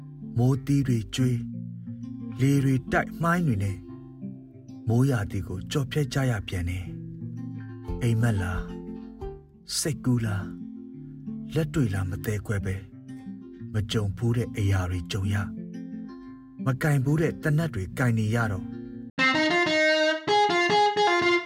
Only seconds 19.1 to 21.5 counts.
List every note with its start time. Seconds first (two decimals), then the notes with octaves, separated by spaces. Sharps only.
19.19 C4
19.35 D#4
19.50 F4
19.66 D#4
20.29 G#4
20.50 F4
20.70 G#4
20.97 G#4
21.07 F4
21.22 F4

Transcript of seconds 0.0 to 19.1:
မိုးသီးတွေကျွေးလေတွေတိုက်မှိုင်းတွေနဲ့မိုးရာသီကိုကြော်ဖြတ်ကြရပြန်တယ်အိမ်မက်လားစိတ်ကူးလားလက်တွေ့လားမသေးခွဲပဲမကြုံဘူးတဲ့အရာတွေကြုံရမကင်ဘူးတဲ့တနတ်တွေကင်နေရတော့